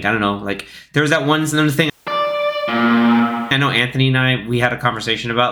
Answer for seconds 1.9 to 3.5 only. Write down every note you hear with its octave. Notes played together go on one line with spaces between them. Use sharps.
D5
A#2